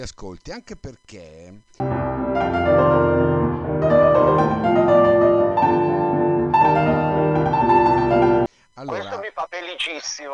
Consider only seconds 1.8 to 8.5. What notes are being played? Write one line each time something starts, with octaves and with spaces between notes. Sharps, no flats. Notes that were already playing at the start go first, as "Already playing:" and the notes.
Already playing: C2 C3 G3 G5
C2
C3 G3
F5
F2 G5
F5
C3 D#3 D5
C5
F2 A#4
C3 D#3
D#2
D#3 G3
D#5
D#2 D5
D#5
D#3 G3 C5
C5
A2 G5
G5
F3 F5
D#5
A2 D5
D5
F3
D#5
G2
A5
D3 F3 G5
G2
D3 F3
D#2
A5
D#3 G3 G5
F5
D#2 D#5
G3
D#3
C2 G5
G5
A5
A#2 G3
A5
C2 A5
G5
A#2 G3 F5
G5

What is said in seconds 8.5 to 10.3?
Allora, Questo mi fa felicissimo.